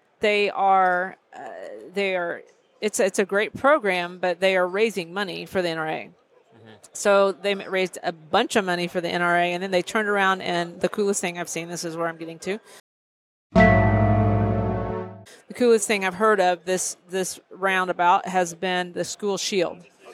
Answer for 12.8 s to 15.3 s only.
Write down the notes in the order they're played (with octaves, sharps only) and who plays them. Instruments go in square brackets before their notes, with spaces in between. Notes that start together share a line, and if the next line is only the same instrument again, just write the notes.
[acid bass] A#1 [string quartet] G#2 [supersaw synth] F#3 A3 [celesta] E5 F5 B6